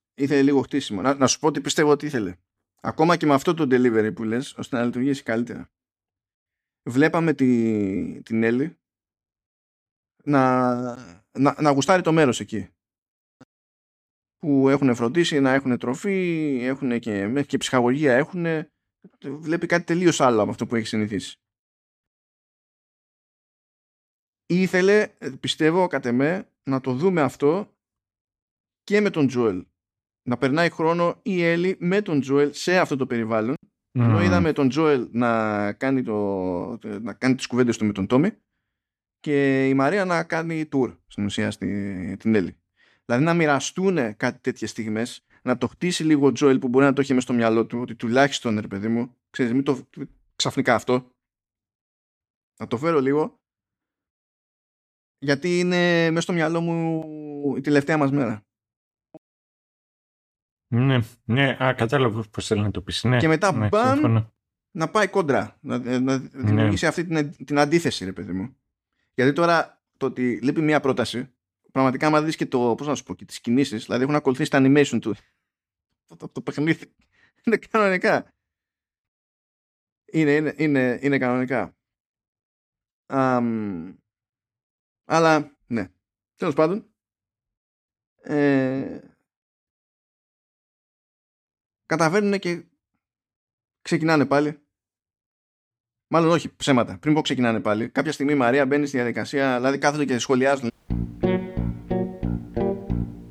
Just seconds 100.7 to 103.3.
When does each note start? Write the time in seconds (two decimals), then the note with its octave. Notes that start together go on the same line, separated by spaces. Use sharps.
100.90 A#1
101.23 A#2 F#3
101.57 A#1
101.90 A#2 F#3
102.23 A#1
102.57 A#2 G3
102.90 A#1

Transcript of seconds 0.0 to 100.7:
ήθελε λίγο χτίσιμο. Να, να σου πω ότι πιστεύω ότι ήθελε. Ακόμα και με αυτό το delivery που λες, ώστε να λειτουργήσει καλύτερα. Βλέπαμε τη, την Έλλη να, να, να γουστάρει το μέρος εκεί. Που έχουν φροντίσει να έχουν τροφή, έχουν και, μέχρι και ψυχαγωγία έχουν. Βλέπει κάτι τελείως άλλο από αυτό που έχει συνηθίσει. Ήθελε, πιστεύω, κατ' εμέ, να το δούμε αυτό και με τον Τζουέλ να περνάει χρόνο η Έλλη με τον Τζόελ σε αυτό το περιβάλλον. Mm. Ενώ είδαμε τον Τζόελ να κάνει, το, να κάνει τις κουβέντες του με τον Τόμι και η Μαρία να κάνει tour στην ουσία στη, την Έλλη. Δηλαδή να μοιραστούν κάτι τέτοιες στιγμές, να το χτίσει λίγο ο Τζόελ που μπορεί να το έχει μέσα στο μυαλό του, ότι τουλάχιστον ρε παιδί μου, ξέρεις, μην το ξαφνικά αυτό. Να το φέρω λίγο, γιατί είναι μέσα στο μυαλό μου η τελευταία μας μέρα. Ναι, ναι, α, κατάλαβα πώς θέλει να το πεις. Ναι, και μετά ναι, μπαμ, να πάει κόντρα. Να, να ναι. δημιουργήσει αυτή την, την αντίθεση, ρε παιδί μου. Γιατί τώρα το ότι λείπει μία πρόταση, πραγματικά, άμα δεις και το, πώς να σου πω, και τις κινήσεις, δηλαδή έχουν ακολουθήσει τα animation του. Το, το, παιχνίδι. Είναι κανονικά. Είναι, είναι, είναι, είναι κανονικά. Um, αλλά, ναι. Τέλος πάντων. Ε, καταφέρνουν και ξεκινάνε πάλι. Μάλλον όχι, ψέματα. Πριν πω ξεκινάνε πάλι, κάποια στιγμή η Μαρία μπαίνει στη διαδικασία, δηλαδή κάθονται και σχολιάζουν